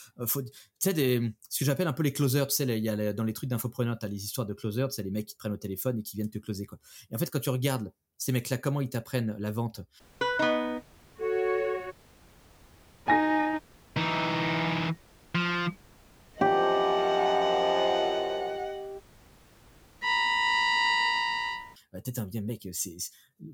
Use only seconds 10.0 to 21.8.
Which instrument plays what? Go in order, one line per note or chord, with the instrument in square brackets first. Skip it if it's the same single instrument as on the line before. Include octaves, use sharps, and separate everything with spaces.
[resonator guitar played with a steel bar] B4
B3 D#4
[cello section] F#4 C#5 [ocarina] A4
[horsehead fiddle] D#4 [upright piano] G#5 A#6
[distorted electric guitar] E3 D#4
F3
[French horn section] F#2 F3 [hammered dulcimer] G4 [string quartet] D#5 F#5
[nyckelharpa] A#5 B5